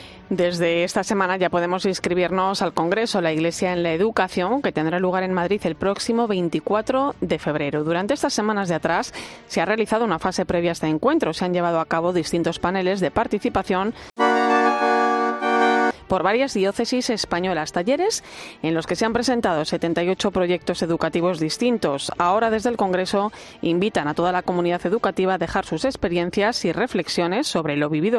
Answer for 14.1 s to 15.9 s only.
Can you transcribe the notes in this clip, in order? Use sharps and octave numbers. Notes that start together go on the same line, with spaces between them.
A#3 D4 F#4 B5
A#5
A5
G#5
A#3 D4 F#4
A#3 D4 F#4 G5
G5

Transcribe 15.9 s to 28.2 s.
por varias diócesis españolas, talleres en los que se han presentado 78 proyectos educativos distintos. Ahora desde el Congreso invitan a toda la comunidad educativa a dejar sus experiencias y reflexiones sobre lo vivido